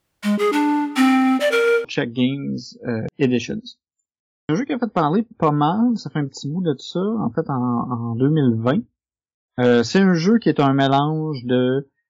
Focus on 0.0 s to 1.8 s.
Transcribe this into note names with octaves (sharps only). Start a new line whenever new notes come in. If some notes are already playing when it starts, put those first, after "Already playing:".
G#3
G#4
D4
C4
D5
A#4